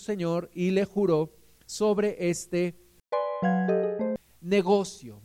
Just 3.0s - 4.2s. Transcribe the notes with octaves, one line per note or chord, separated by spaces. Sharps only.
B4 D5 G#5 C6
F#3 B4 F5 F#5 G#6
G4 A4 D#5
G#4
A3 C5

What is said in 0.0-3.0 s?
señor, y le juró sobre este